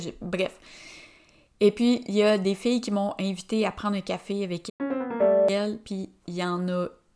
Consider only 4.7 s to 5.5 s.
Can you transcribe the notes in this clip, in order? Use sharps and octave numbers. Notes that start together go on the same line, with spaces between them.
C#4
C4
B3
A#3
G3 A3 D5